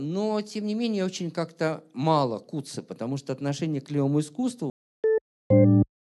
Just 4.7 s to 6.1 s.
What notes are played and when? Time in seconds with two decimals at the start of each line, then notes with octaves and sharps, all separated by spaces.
5.04 A4
5.50 A2 G3 D4 C5